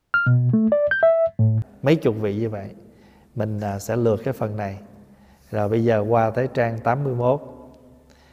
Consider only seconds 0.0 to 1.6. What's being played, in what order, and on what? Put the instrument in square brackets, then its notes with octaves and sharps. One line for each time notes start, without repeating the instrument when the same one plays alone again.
[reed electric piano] F6
B2
A3
D5
G6
E5
A2